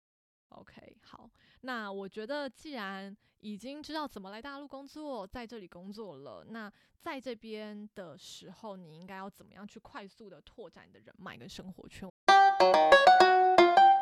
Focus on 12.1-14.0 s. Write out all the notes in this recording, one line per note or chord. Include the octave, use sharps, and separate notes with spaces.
G4
F#3
D#3
C#5
F#5
F#4
F4
G5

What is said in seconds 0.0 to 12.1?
OK，好，那我觉得既然已经知道怎么来大陆工作，在这里工作了，那在这边的时候，你应该要怎么样去快速的拓展你的人脉跟生活圈？